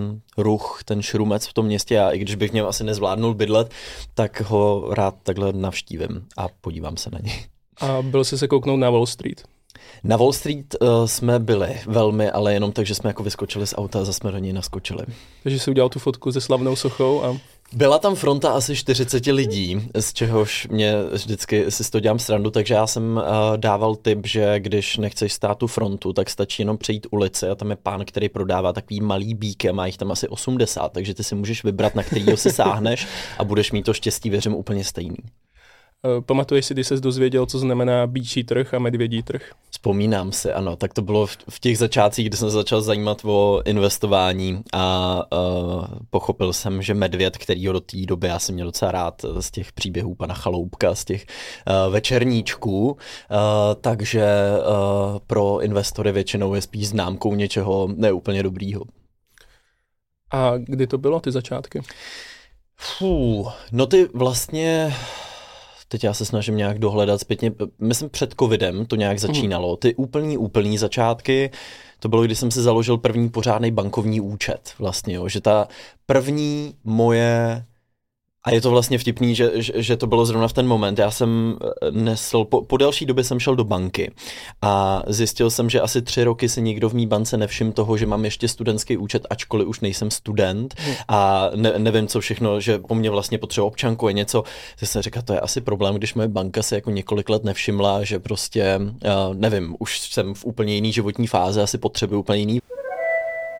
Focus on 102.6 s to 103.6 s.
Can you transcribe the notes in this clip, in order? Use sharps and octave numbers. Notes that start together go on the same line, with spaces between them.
B4
C#5
C5
F#5
E5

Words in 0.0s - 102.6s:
ruch, ten šrumec v tom městě a i když bych měl asi nezvládnul bydlet, tak ho rád takhle navštívím a podívám se na něj. A byl jsi se kouknout na Wall Street? Na Wall Street uh, jsme byli velmi, ale jenom tak, že jsme jako vyskočili z auta a zase jsme do něj naskočili. Takže jsi udělal tu fotku se slavnou sochou a... Byla tam fronta asi 40 lidí, z čehož mě vždycky si to dělám srandu, takže já jsem uh, dával tip, že když nechceš stát tu frontu, tak stačí jenom přejít ulici a tam je pán, který prodává takový malý bíky a má jich tam asi 80, takže ty si můžeš vybrat, na kterýho si sáhneš a budeš mít to štěstí, věřím, úplně stejný. Eh, pamatuješ si, když jsi dozvěděl, co znamená bíčí trh a medvědí trh? Vzpomínám si, ano. Tak to bylo v, těch začátcích, kdy jsem začal zajímat o investování a uh, pochopil jsem, že medvěd, který do té doby já jsem měl docela rád z těch příběhů pana Chaloupka, z těch uh, večerníčků, uh, takže uh, pro investory většinou je spíš známkou něčeho neúplně dobrýho. A kdy to bylo, ty začátky? Fů, no ty vlastně teď já se snažím nějak dohledat zpětně, myslím před covidem to nějak začínalo, ty úplný, úplný začátky, to bylo, když jsem si založil první pořádný bankovní účet vlastně, jo, že ta první moje a je to vlastně vtipný, že, že, že to bylo zrovna v ten moment. Já jsem eh, nesl, po, po delší době jsem šel do banky a zjistil jsem, že asi tři roky si nikdo v mý bance nevšiml toho, že mám ještě studentský účet, ačkoliv už nejsem student hmm. a ne, nevím, co všechno, že po mně vlastně potřebuje občanku je něco. Že jsem říkal, to je asi problém, když moje banka se jako několik let nevšimla, že prostě, uh, nevím, už jsem v úplně jiný životní fázi, asi potřebuji úplně jiné